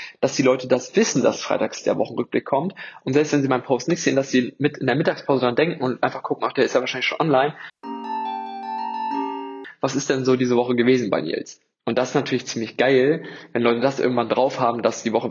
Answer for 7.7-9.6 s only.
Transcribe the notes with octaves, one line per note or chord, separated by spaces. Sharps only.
A#3 C#4 G4 A#5
A5
G5
G5
A5
A#5
A5
C#4 G4 A#5